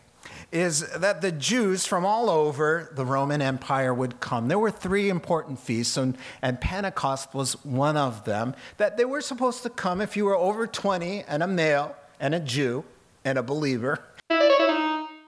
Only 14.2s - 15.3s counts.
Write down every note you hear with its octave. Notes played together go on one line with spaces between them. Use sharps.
E4
D5
C#5
E4
D#4